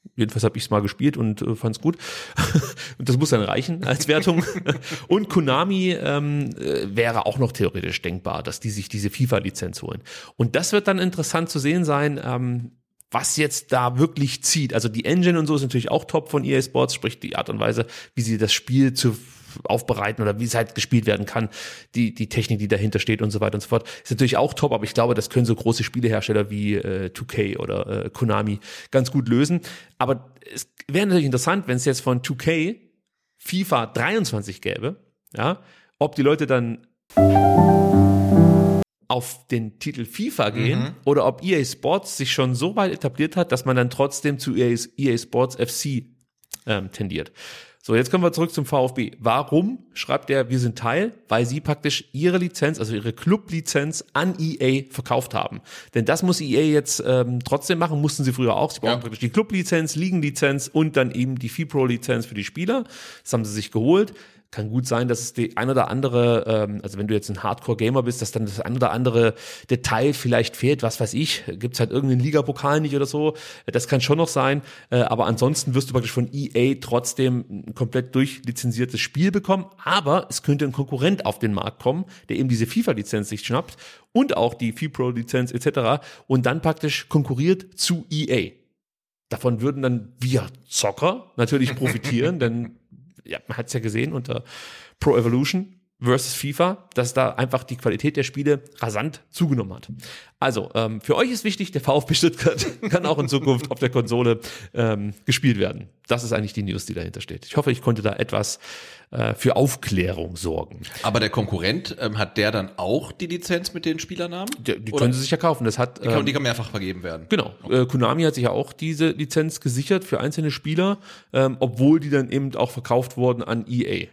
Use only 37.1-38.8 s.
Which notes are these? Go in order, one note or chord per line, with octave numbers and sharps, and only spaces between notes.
G2 E5
G5
F5
E3 G3 A5
G5
G2
E3 G3